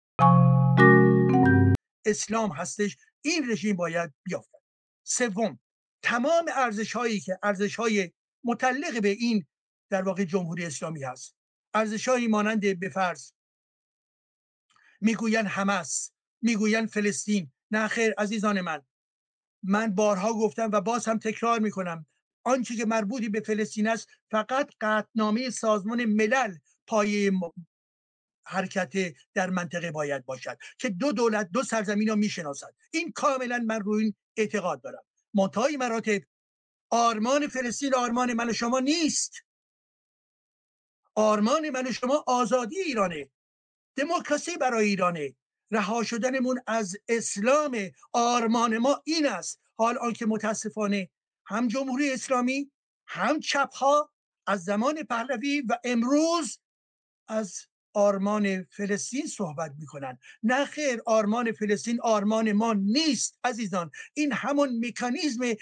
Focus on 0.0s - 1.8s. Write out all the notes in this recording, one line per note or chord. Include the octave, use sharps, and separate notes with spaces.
C3 F3 G#5 C#6
G#3 C#4 F#4 A#4 D6 A#6
C4 F#5
G2 G6